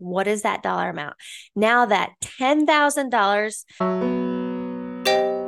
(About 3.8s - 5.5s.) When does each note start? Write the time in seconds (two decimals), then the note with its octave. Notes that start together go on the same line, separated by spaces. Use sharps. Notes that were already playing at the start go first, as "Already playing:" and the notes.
Already playing: F#3 C#5 E5 A5 C#6 E6
4.01 B3
5.05 G4 C5 D#5 G5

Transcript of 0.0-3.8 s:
What is that dollar amount? Now that $10,000